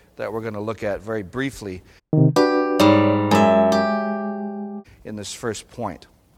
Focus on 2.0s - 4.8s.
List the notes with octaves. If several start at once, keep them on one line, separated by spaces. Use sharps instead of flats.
C3 D#3
D4 F#4 G4 B4
G#2 G3 C#5 D5
F#2 G#3 E5 G#5
G4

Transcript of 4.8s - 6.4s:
in this first point.